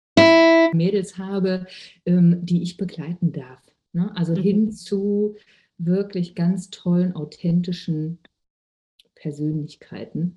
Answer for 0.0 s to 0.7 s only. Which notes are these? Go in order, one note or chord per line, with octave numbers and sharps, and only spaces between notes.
E4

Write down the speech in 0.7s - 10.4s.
Mädels habe, ähm, die ich begleiten darf. Ne? Also mhm. hin zu wirklich ganz tollen, authentischen Persönlichkeiten.